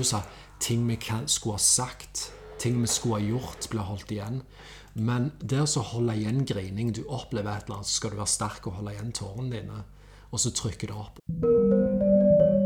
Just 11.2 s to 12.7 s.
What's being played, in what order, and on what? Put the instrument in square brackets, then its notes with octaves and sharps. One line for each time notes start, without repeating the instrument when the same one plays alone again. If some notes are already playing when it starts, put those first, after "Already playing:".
[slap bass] E3
[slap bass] B3 [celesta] A#4
[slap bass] G3
[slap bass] B3 [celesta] C5
[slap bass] G3
[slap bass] G3 [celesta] D5
[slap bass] B3
[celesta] D5
[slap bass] E3
[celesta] C#5
[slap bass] G3